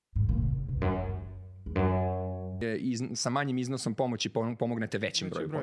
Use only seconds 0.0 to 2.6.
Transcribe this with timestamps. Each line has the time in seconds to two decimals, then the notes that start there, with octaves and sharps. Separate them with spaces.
0.16 G#2
0.29 A#2
0.42 C#3
0.55 C#3
0.69 B2
0.76 E2
0.81 F#2
0.95 F#2
1.03 E2
1.08 F#2
1.66 E2
1.75 F#2